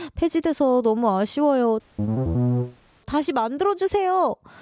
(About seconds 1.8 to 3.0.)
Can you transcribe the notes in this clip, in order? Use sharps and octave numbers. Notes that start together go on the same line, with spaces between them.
G#2
A2
C3
E2
B2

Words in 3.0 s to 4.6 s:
다시 만들어 주세요.